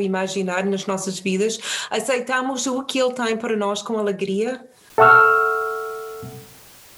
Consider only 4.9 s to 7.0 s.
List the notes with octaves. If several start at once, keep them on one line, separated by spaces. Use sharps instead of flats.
A4 E5 F#5 C#6 E6 F6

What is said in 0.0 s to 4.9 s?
imaginar nas nossas vidas? Aceitamos o que Ele tem para nós com alegria,